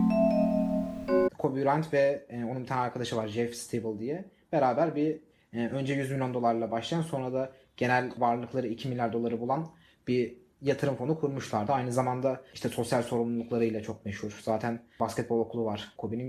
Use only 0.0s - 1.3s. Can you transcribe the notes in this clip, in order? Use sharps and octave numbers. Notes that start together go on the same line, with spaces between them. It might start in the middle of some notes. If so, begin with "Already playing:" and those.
Already playing: F#3 A3 C4
E5
D#5
G#3 C4 F#4 C#5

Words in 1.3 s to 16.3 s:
Kobe Bryant ve e, onun bir tane arkadaşı var Jeff Stable diye. Beraber bir e, önce 100 milyon dolarla başlayan sonra da genel varlıkları 2 milyar doları bulan bir yatırım fonu kurmuşlardı. Aynı zamanda işte sosyal sorumluluklarıyla çok meşhur. Zaten basketbol okulu var Kobe'nin.